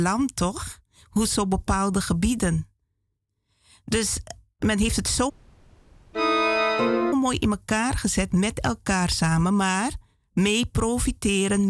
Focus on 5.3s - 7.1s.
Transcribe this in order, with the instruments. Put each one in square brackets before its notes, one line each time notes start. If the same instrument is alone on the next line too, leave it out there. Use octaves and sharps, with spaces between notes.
[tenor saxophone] A3 [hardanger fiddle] D#4 D#6 [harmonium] E4
[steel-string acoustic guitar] A#3 C5 [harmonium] F4